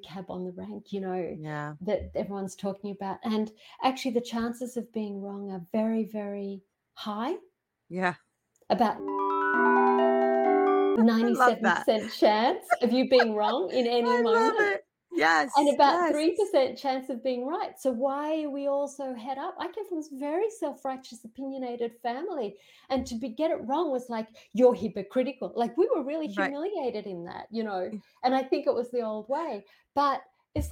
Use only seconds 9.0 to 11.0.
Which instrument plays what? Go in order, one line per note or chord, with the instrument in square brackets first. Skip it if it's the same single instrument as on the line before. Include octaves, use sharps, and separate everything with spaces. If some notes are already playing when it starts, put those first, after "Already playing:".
Already playing: [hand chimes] D4 G4
B5
D6
E6
F#6
B3 E4 G4 B5
A5
G5
G5
E5
G5
G5
D4 G4 F#5
D6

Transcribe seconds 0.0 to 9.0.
cab on the rank, you know, yeah. that everyone's talking about. And actually, the chances of being wrong are very, very high. Yeah. About